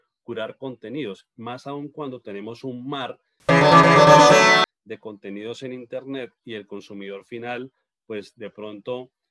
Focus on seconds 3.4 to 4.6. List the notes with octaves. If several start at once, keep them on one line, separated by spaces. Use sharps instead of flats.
C#3 E3
D3 F#3
C#3 E3
C#3 E3
D3 F#3
D3 F#3
B3 D4
F#3 A3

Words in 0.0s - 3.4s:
curar contenidos, más aún cuando tenemos un mar